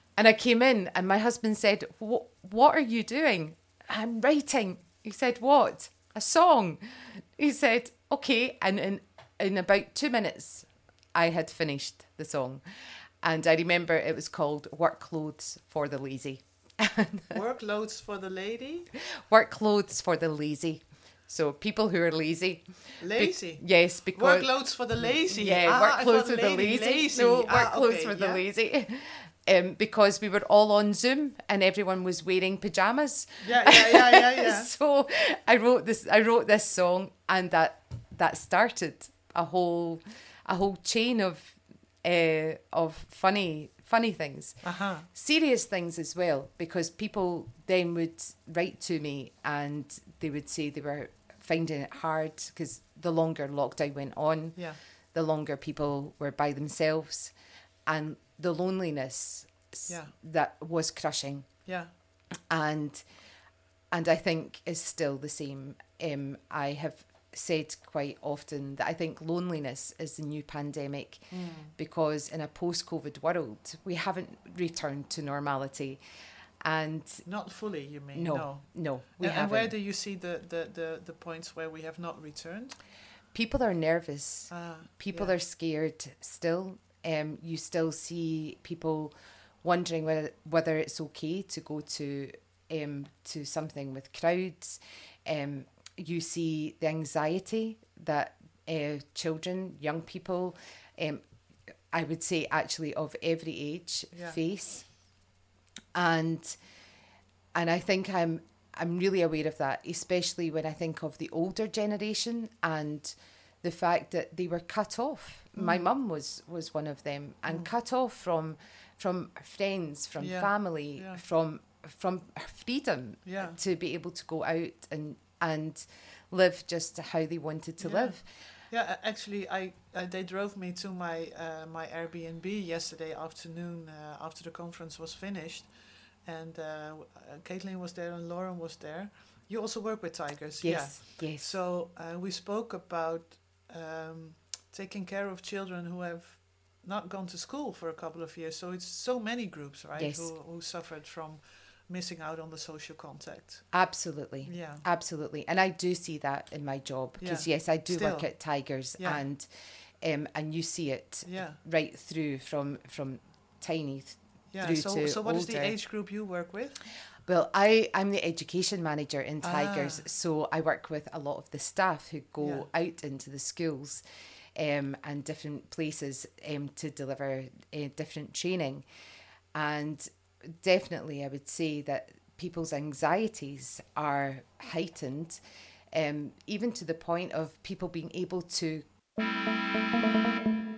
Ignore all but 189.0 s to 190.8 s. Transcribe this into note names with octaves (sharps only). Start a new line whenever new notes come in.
G3 A3 C4 E4
A3
A3
A#3
A3
A3
A#3
A3